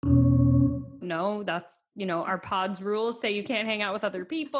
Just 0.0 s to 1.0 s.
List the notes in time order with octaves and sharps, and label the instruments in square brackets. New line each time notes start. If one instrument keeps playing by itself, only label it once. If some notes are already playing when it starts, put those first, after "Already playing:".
[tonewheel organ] E2 B2 C#4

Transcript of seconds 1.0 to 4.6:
No, that's you know our pods rules say you can't hang out with other people,